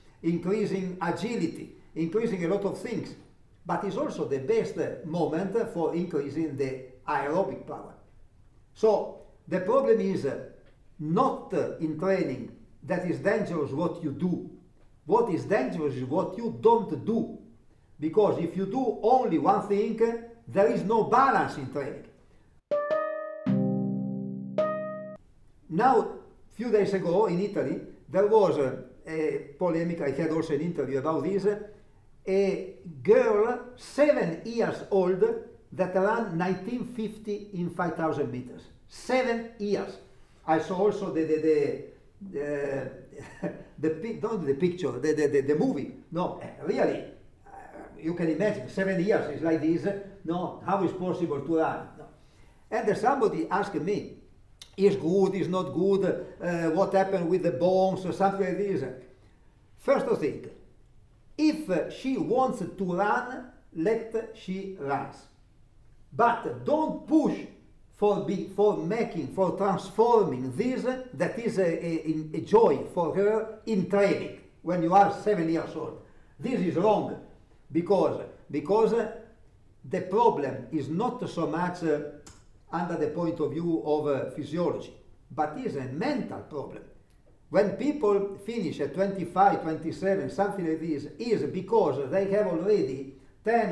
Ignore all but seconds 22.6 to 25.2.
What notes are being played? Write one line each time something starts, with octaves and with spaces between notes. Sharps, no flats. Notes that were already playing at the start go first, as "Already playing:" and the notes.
D5
D#5
C3 D#3 G3 C4
D#5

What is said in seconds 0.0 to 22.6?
increasing agility, increasing a lot of things. But it's also the best moment for increasing the aerobic power. So the problem is uh, not uh, in training that is dangerous what you do. What is dangerous is what you don't do. Because if you do only one thing, uh, there is no balance in training.